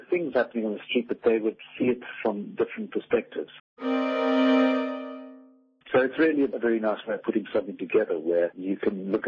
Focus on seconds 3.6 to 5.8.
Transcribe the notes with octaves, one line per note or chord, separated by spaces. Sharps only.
C4 A#4 B4 D5 D#5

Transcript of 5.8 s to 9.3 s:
So it's really a very nice way of putting something together where you can look